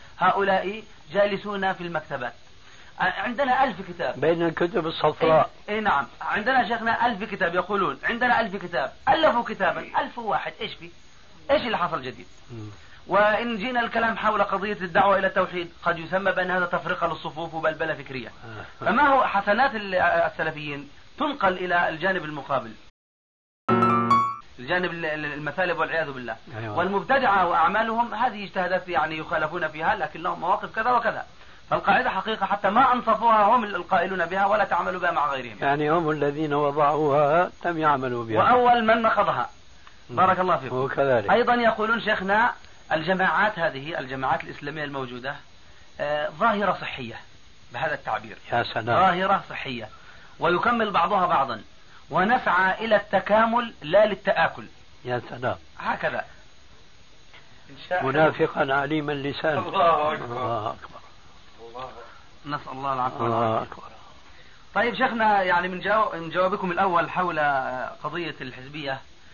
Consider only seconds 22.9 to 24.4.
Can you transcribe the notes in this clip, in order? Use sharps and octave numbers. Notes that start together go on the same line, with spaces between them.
A#2 F#3 E6
E6
D6
C#6